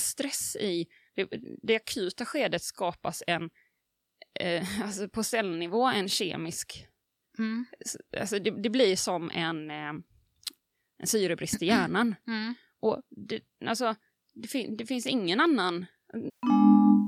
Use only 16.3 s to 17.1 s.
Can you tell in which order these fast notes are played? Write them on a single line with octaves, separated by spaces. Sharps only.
B3 D4 G#3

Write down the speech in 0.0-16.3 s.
stress i, det, det akuta skedet skapas en, eh, alltså på cellnivå, en kemisk, Mm. alltså det, det blir som en, eh, en syrebrist i hjärnan. Mm. Och det, alltså, det, fin- det finns ingen annan,